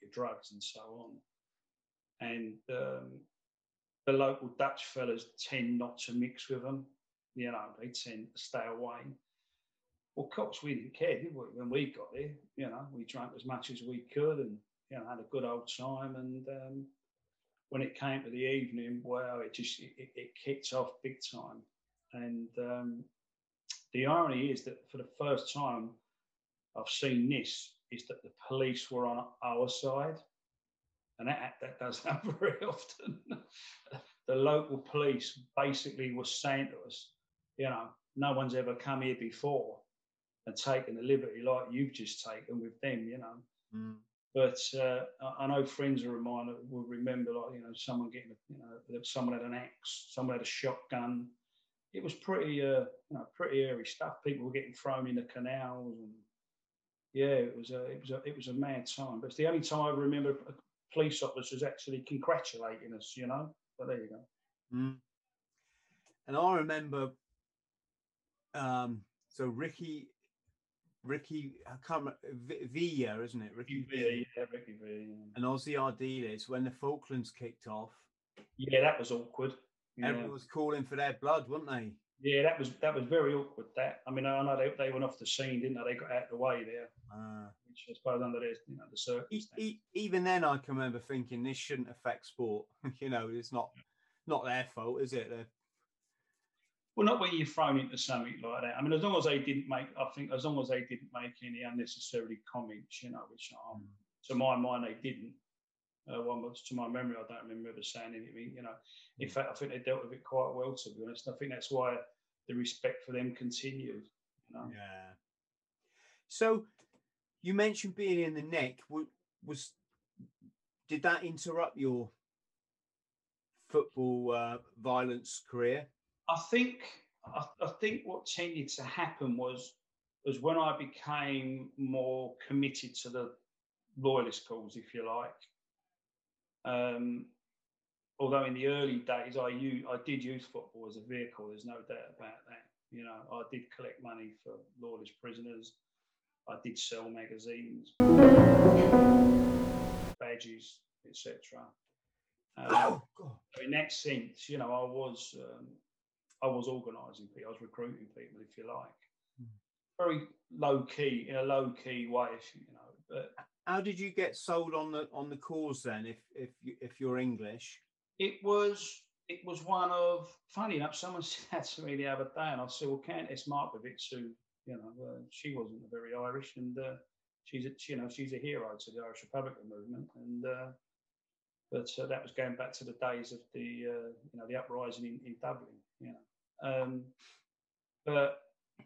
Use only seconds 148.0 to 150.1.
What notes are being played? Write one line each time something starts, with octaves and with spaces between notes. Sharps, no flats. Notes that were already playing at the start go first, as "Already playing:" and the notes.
Already playing: G#2 B3
E3
C#4
C4
A#1
F#3
B3